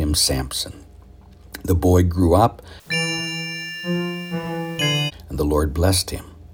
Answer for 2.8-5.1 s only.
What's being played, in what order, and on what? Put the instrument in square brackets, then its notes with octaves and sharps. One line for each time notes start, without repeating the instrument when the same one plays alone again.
[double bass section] E3 [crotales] A6 D7 F7
[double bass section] F3
E3
[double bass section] D3 [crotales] G#6 C7 D#7 F#7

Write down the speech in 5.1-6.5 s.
and the Lord blessed him,